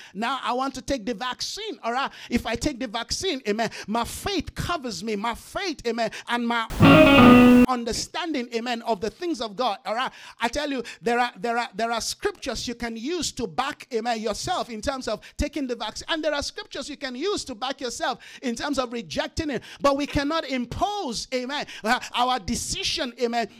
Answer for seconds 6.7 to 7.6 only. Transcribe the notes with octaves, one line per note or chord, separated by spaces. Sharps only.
G#2 E3 C#4
D#4
C#4
A2 E3 B3